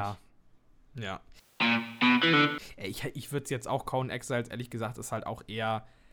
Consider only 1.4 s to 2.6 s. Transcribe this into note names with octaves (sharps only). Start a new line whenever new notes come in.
A#2
B2
E3
D3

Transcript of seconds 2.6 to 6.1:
Ich, ich würde es jetzt auch Conan Exiles, ehrlich gesagt, ist halt auch eher.